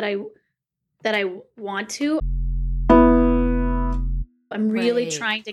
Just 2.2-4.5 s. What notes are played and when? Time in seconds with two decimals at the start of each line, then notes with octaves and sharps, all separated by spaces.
2.21 F1
2.89 B3 E4